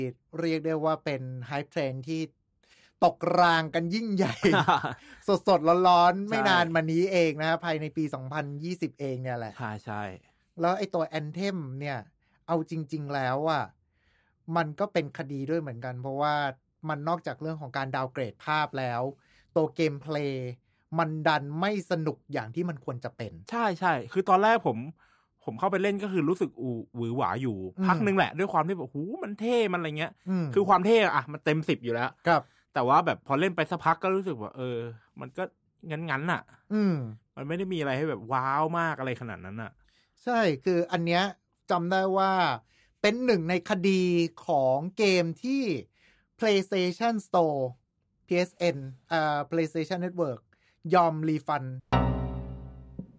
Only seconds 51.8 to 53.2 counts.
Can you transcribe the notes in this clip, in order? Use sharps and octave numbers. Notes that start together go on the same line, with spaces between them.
B1 C3 G4 E5 F#5 A#5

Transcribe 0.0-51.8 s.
เรียกได้ว่าเป็น hype train ที่ ตกรางกันยิ่งใหญ่สดสดๆร้อนๆ ไม่ใช่นานมานี้เองนะ ภายในปี 2020 เองเนี่ยแหละใช่ใช่ แล้วไอ้ตัว Anthem เนี่ย เอาจริง ๆ แล้วอะมันก็เป็นคดีด้วยเหมือนกัน เพราะว่า มันนอกจากเรื่องของการ downgrade ภาพแล้ว ตัว gameplay มันดันไม่สนุกอย่างที่มันควรจะเป็น ใช่ใช่คือตอนแรกผมผมเข้าไปเล่นก็คือรู้สึกอูหวือหวาอยู่อืมพักหนึ่งแหละ ด้วยความที่แบบหูยมันเท่มันอะไรเงี้ยอืมคือความเท่อะมันเต็มสิบอยู่แล้วครับแต่ว่าแบบพอเล่นไปสักพักก็รู้สึกว่า เออมันก็งั้นๆน่ะอืมมันไม่ได้มีอะไรให้แบบว้าวมากอะไรขนาดนั้นน่ะใช่คืออันเนี้ยจำได้ว่าเป็นหนึ่งในคดีของเกมที่ PlayStation Store PSN อ่า PlayStation Network ยอมรีฟัน